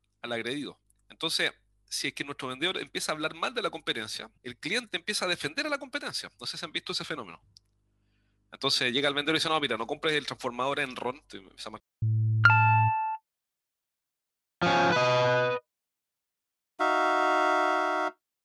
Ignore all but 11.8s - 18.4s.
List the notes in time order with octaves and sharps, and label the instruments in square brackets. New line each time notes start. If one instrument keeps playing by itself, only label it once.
[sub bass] A2
[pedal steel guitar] A5 F6
[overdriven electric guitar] F3 C#4
B4 D#5
[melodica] D#4 F#4 E5 F5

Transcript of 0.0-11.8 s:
al agredido. Entonces, si es que nuestro vendedor empieza a hablar mal de la competencia, el cliente empieza a defender a la competencia. No sé si han visto ese fenómeno. Entonces llega el vendedor y dice, no, mira, no compres el transformador en RON,